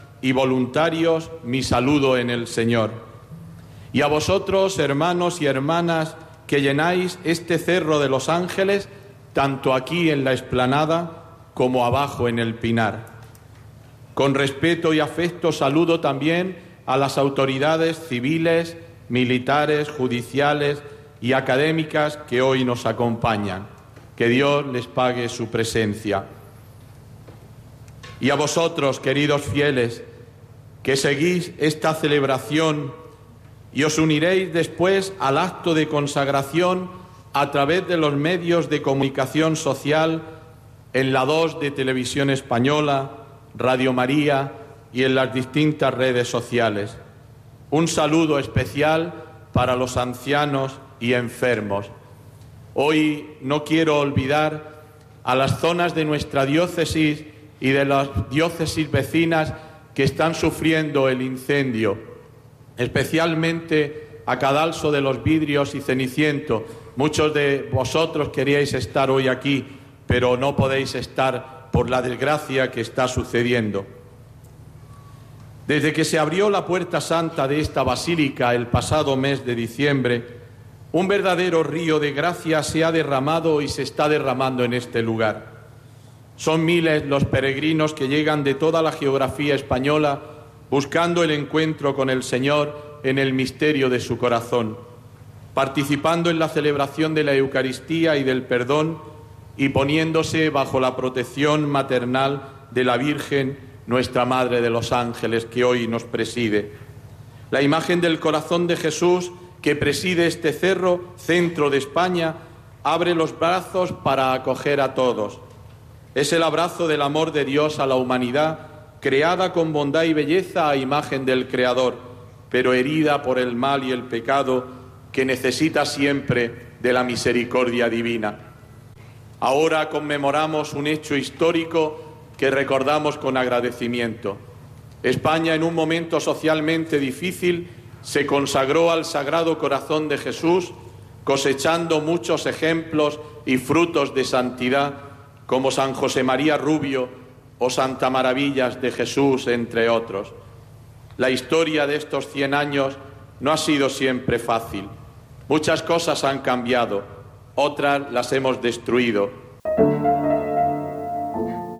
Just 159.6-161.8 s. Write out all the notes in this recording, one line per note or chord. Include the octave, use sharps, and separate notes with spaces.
D#5
D3 F#3 A3 E5
F5
D#5
E5
F5
A#2 F3 A3 A5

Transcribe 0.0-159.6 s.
y voluntarios, mi saludo en el Señor. Y a vosotros, hermanos y hermanas, que llenáis este cerro de los ángeles, tanto aquí en la explanada como abajo en el pinar. Con respeto y afecto saludo también a las autoridades civiles, militares, judiciales y académicas que hoy nos acompañan. Que Dios les pague su presencia. Y a vosotros, queridos fieles, que seguís esta celebración y os uniréis después al acto de consagración a través de los medios de comunicación social en la 2 de Televisión Española, Radio María y en las distintas redes sociales. Un saludo especial para los ancianos y enfermos. Hoy no quiero olvidar a las zonas de nuestra diócesis y de las diócesis vecinas que están sufriendo el incendio, especialmente a Cadalso de los Vidrios y Ceniciento. Muchos de vosotros queríais estar hoy aquí, pero no podéis estar por la desgracia que está sucediendo. Desde que se abrió la puerta santa de esta basílica el pasado mes de diciembre, un verdadero río de gracia se ha derramado y se está derramando en este lugar. Son miles los peregrinos que llegan de toda la geografía española buscando el encuentro con el Señor en el misterio de su corazón, participando en la celebración de la Eucaristía y del perdón y poniéndose bajo la protección maternal de la Virgen, nuestra Madre de los Ángeles, que hoy nos preside. La imagen del corazón de Jesús que preside este cerro, centro de España, abre los brazos para acoger a todos. Es el abrazo del amor de Dios a la humanidad, creada con bondad y belleza a imagen del Creador, pero herida por el mal y el pecado, que necesita siempre de la misericordia divina. Ahora conmemoramos un hecho histórico que recordamos con agradecimiento. España, en un momento socialmente difícil, se consagró al Sagrado Corazón de Jesús, cosechando muchos ejemplos y frutos de santidad, como San José María Rubio o Santa Maravillas de Jesús, entre otros. La historia de estos cien años no ha sido siempre fácil. Muchas cosas han cambiado, otras las hemos destruido,